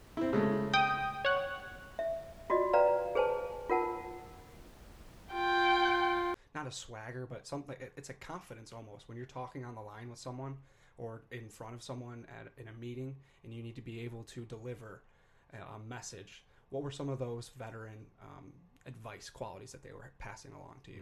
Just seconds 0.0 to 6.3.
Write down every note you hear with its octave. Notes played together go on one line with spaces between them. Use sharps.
C4 E4
C#3 G#3 A3
G5 D#6
C#5 F#5
E5
F4 F#4 D5 D#5
B4 D5 F5 G5 A#5
G#4 B4 C5 G#5 A5
F4 A#4 F#5 A5
F4 G5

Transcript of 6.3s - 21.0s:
not a swagger, but something. It's a confidence almost when you're talking on the line with someone or in front of someone at in a meeting, and you need to be able to deliver a, a message. What were some of those veteran um, advice qualities that they were passing along to you?